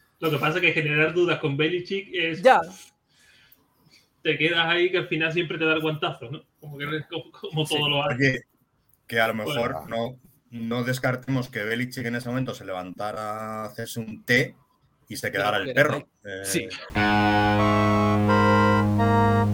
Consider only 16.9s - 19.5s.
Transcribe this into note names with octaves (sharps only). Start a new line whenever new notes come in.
G#2 F#5
E5 C#6
A#4 C5 B5
A#3 A#5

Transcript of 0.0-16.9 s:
Lo que pasa es que generar dudas con Belichick es. Ya, Te quedas ahí que al final siempre te da el guantazo, ¿no? Como, que, como, como todo lo hace. Que, que a lo Bueno. mejor no, no descartemos que Belichick en ese momento se levantara a hacerse un té y se quedara el perro, eh, Sí.